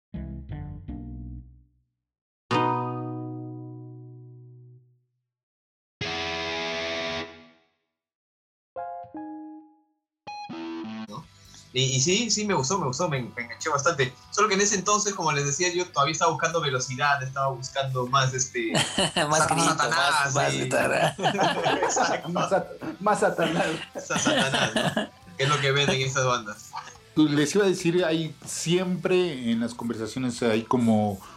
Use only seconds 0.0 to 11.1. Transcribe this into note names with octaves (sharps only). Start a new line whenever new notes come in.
C2 E3 G#3
G1 F2 G#2 D3
B1 A#3 D4
B2 B3 D#4
E4 G#4
C5 F5 G#5
D#4 G#5
G#5
B3 E4
A2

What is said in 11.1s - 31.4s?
¿no? Y, y sí, sí, me gustó, me gustó, me, me enganché bastante. Solo que en ese entonces, como les decía, yo todavía estaba buscando velocidad, estaba buscando más, este... más grito, Satanás, más. Exacto, Más, más satanás. Sa- Satanás, ¿no? Que es lo que venden estas bandas. Les iba a decir, hay siempre en las conversaciones hay como